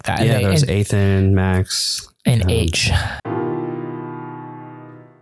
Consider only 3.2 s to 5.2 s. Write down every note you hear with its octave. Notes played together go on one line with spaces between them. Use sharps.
B2 D#3 E4 F4 G4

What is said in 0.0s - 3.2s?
that. yeah, and, there was and, Ethan, Max, and um, H.